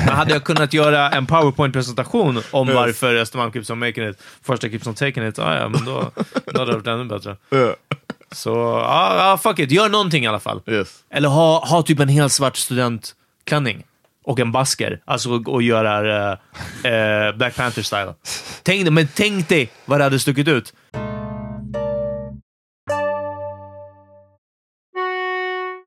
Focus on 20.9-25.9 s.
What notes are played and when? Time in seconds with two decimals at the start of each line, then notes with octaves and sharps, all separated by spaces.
20.94 C2 A#2 G#3 A3 D#4 F4
21.74 A#4 D5 A5
22.87 G2 D5 A5
24.95 F#4